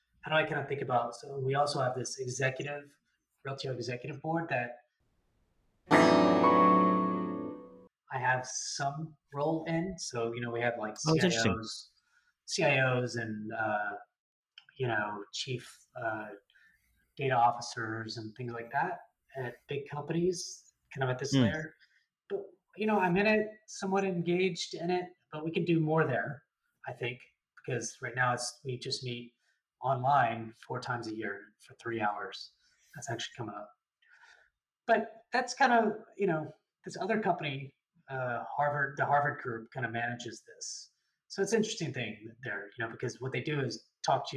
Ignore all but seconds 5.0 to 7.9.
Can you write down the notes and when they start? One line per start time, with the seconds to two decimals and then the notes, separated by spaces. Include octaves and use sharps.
5.91 A1 F2 E3 F#3 D4 D#4
6.43 B4 B5 C#6